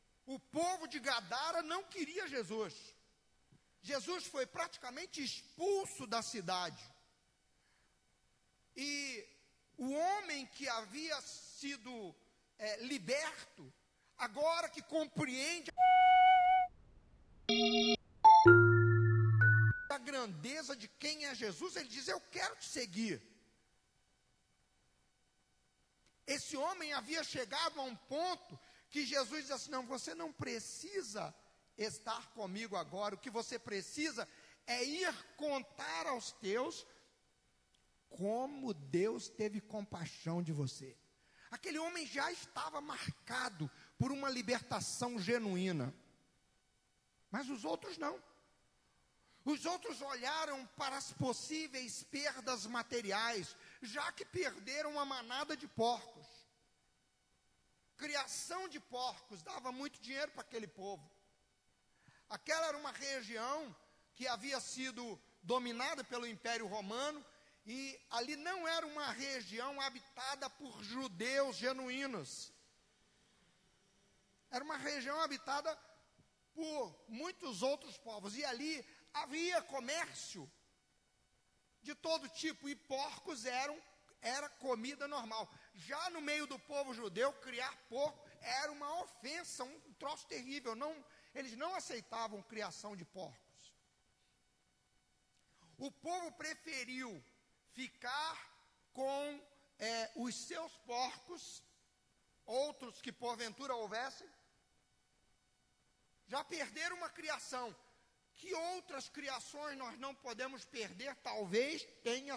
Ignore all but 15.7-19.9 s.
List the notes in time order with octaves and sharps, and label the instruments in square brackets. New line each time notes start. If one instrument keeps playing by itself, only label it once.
[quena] F#5
[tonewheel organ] A#3 G#4 F5
[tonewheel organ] F5 [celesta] A5
[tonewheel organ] A2 [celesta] F4 F6
[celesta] F#6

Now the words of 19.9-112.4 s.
a grandeza de quem é Jesus, ele diz: Eu quero te seguir. Esse homem havia chegado a um ponto que Jesus disse assim: Não, você não precisa estar comigo agora, o que você precisa é ir contar aos teus como Deus teve compaixão de você. Aquele homem já estava marcado por uma libertação genuína, mas os outros não. Os outros olharam para as possíveis perdas materiais, já que perderam uma manada de porcos. Criação de porcos dava muito dinheiro para aquele povo. Aquela era uma região que havia sido dominada pelo Império Romano e ali não era uma região habitada por judeus genuínos. Era uma região habitada por muitos outros povos. E ali havia comércio de todo tipo, e porcos eram era comida normal. Já no meio do povo judeu, criar porco era uma ofensa, um troço terrível. Não, eles não aceitavam criação de porcos. O povo preferiu ficar com é, os seus porcos, outros que porventura houvessem, já perderam uma criação. Que outras criações nós não podemos perder? Talvez tenha